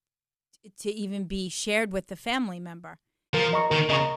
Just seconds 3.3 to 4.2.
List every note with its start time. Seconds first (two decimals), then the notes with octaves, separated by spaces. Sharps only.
3.34 F3 A#4
3.53 D#5 A#5 C#6
3.70 D#3 A#4
3.89 C#3 D#5 A#5 C#6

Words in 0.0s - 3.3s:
to even be shared with the family member